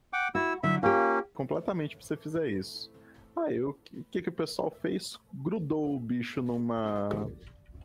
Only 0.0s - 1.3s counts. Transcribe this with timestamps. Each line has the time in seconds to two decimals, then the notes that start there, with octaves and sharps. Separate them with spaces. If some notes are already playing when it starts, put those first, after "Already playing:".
0.13 F#5 G5 D6
0.35 E4 F#4 E6
0.63 D3 F#3 E4 E5
0.83 A#3 C#4 F4 G4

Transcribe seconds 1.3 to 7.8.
completamente pra você fizer isso. Aí, o que, que, o pessoal fez? Grudou o bicho numa.